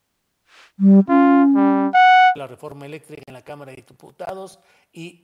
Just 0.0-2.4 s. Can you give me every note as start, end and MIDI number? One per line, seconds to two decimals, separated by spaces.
0.80 1.00 55
1.09 1.87 61
1.09 1.43 65
1.55 1.88 55
1.94 2.29 78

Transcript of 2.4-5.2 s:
la reforma eléctrica en la Cámara de Diputados y